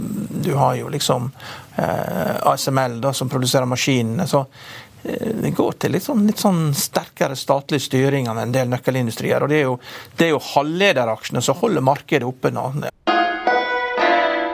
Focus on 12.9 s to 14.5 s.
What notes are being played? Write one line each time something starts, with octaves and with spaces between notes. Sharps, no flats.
F4 G#4 F#5
B4 F#5
B3 D4 E4 F4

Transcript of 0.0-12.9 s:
du har jo liksom ASML da, som produserer maskinene. Så det går til litt sånn, litt sånn, sterkere statlig styring av en del nøkkelindustrier. og Det er jo, jo halvlederaksjene som holder markedet oppe nå.